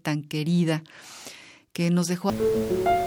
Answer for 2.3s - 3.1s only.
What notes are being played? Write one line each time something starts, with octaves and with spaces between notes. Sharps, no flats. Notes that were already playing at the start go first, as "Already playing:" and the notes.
Already playing: A2
A3
A2
F#3
F5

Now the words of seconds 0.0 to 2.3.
tan querida que nos dejó